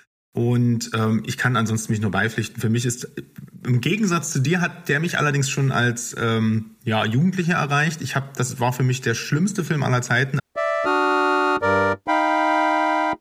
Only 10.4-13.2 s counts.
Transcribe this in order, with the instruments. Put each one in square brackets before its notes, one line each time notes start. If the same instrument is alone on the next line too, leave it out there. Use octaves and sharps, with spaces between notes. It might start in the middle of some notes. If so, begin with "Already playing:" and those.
[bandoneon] D5 E5
D4 F#4 D#6 F6
G2 A#4 D5
D#4 F5 G5 B5